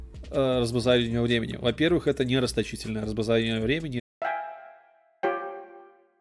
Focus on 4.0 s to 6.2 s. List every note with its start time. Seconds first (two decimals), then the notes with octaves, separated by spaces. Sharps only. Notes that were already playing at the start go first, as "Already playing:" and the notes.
4.22 E5 F5 G5 G#5
5.23 F4 G4 C#5 G5